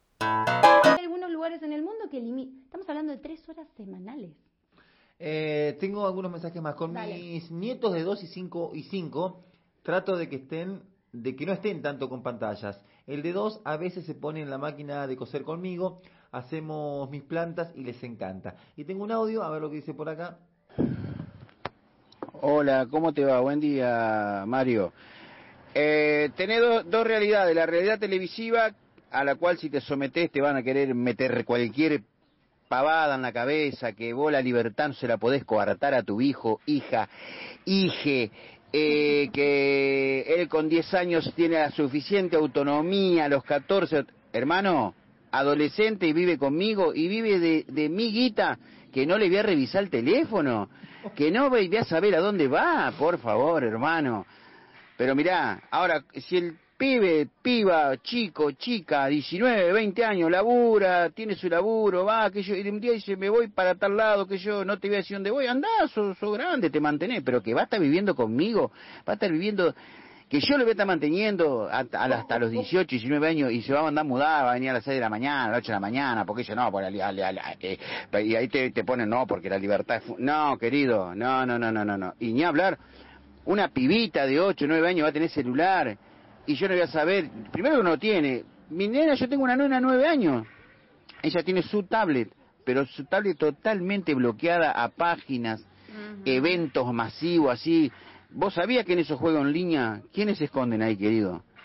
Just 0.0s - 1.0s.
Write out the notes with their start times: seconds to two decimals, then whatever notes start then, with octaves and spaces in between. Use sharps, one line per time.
0.21 A2
0.47 B2 F#3 F5
0.63 E4 C5 D5 G#5
0.84 F3 A#3 C#4 D#4 B4 D#5